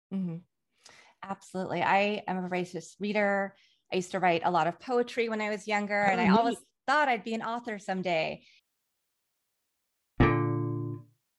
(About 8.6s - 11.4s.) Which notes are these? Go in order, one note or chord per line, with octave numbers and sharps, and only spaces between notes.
A#2 D3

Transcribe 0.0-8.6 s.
Mm-hmm. absolutely. I am a voracious reader. I used to write a lot of poetry when i was younger and i always thought i'd be an author someday